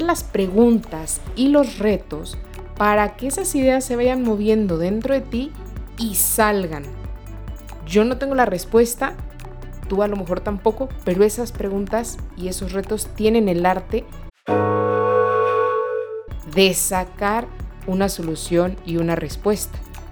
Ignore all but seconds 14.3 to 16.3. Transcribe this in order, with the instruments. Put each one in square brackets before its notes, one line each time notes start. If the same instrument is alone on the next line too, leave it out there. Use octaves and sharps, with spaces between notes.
[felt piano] G#2 G#4 A#5 [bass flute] A4 [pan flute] B4 [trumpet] C#5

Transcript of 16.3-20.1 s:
de sacar una solución y una respuesta.